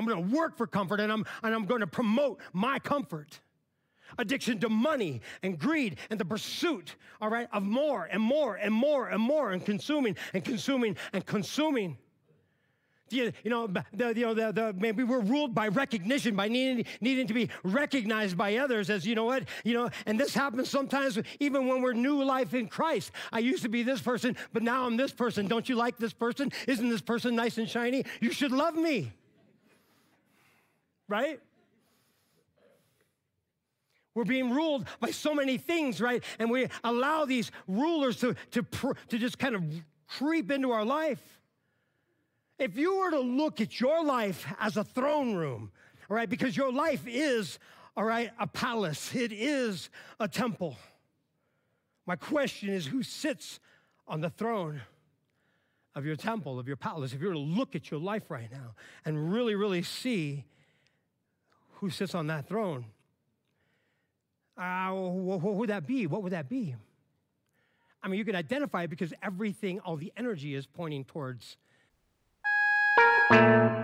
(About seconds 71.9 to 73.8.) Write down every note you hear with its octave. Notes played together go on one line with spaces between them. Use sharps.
G#5
A#4
A#2 A3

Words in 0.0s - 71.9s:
I'm going to work for comfort, and I'm and I'm going to promote my comfort. Addiction to money and greed and the pursuit, all right, of more and more and more and more and consuming and consuming and consuming. You, know, the, you know the, the, maybe we're ruled by recognition, by needing, needing to be recognized by others as, you know what, you know, and this happens sometimes even when we're new life in Christ. I used to be this person, but now I'm this person. Don't you like this person? Isn't this person nice and shiny? You should love me. Right? We're being ruled by so many things, right? And we allow these rulers to, to, to just kind of creep into our life. If you were to look at your life as a throne room, all right, because your life is, all right, a palace, it is a temple. My question is who sits on the throne of your temple, of your palace? If you were to look at your life right now and really, really see who sits on that throne, uh, what would that be? What would that be? I mean, you can identify it because everything, all the energy is pointing towards